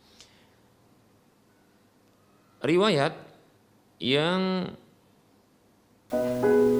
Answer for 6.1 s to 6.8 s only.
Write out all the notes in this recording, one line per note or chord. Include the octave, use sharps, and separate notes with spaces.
B2 B4 D#5
B2 G#4 B4